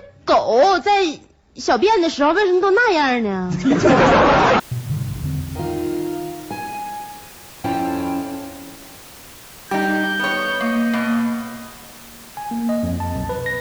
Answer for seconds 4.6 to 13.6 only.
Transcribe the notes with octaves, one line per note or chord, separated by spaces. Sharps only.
B2
G2 B2 D3 D#3
A1
E2 D3 C4
D#3 F4
G#5
F2 C#4 E4 F4 G5 A5
G3 D#4 G4 G6
B3 C#5
A#3 D#5
B2 A#3
G#5
A#3
D#5
F2
A5
B1
B4
A#6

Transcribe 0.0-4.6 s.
狗在小便的时候为什么都那样呢？